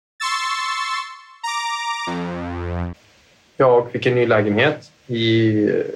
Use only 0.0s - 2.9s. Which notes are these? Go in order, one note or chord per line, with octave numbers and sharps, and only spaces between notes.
C6 C#6 E6 A6
A#5 D6
F2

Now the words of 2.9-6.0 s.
jag fick en ny lägenhet i,